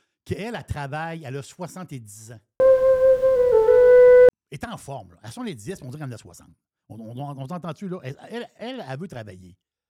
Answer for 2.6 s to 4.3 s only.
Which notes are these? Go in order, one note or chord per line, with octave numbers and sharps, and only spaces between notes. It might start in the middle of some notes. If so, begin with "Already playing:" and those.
Already playing: C5
C5
B4
A4
B4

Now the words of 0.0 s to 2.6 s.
qui, elle, elle travaille, elle a 70 ans.